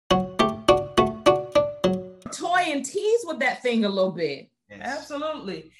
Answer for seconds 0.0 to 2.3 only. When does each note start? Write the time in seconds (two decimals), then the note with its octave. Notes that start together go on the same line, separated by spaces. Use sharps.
0.11 F#3 F#4
0.39 A3 G4
0.69 D4 F#4
0.98 A3 F#4
1.26 D4 F#4
1.56 D4
1.84 F#3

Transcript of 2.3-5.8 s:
toy and tease with that thing a little bit. Yes. Absolutely.